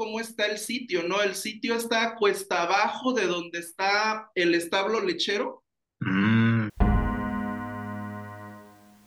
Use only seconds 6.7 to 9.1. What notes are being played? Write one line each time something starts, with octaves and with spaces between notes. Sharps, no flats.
G#2 B3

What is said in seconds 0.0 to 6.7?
cómo está el sitio, ¿no? El sitio está cuesta abajo de donde está el establo lechero. Mm,